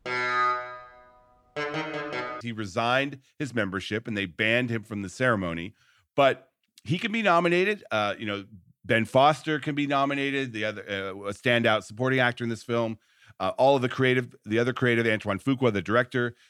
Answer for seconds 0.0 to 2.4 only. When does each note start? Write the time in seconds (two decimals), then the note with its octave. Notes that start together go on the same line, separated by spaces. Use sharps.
0.06 B2
1.56 D3
1.74 D#3
1.94 D3
2.13 B2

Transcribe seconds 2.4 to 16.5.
He resigned his membership and they banned him from the ceremony. But he can be nominated. Uh, you know, Ben Foster can be nominated, the other uh, a standout supporting actor in this film. Uh, all of the creative, the other creative, Antoine Fuqua, the director.